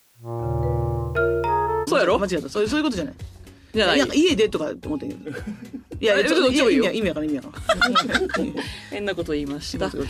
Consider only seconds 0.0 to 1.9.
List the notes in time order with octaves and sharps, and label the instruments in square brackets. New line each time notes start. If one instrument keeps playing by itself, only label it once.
[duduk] A#2
[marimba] D#2 C#3
B4
[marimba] F4 C#5 E5 [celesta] A#4 F6
[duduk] G#4 [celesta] A#5
[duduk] A4